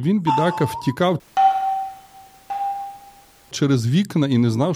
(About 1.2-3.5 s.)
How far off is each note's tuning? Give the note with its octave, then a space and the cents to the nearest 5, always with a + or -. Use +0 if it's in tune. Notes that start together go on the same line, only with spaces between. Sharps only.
G5 -25
G5 +30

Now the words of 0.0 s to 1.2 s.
він, бідака, втікав